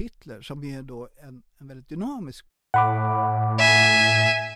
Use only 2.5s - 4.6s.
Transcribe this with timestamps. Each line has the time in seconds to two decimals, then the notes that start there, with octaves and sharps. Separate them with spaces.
2.74 A2 F#5 B5 D6
3.59 E5 G#5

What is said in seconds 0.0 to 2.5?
Hitler som är då en, en väldigt dynamisk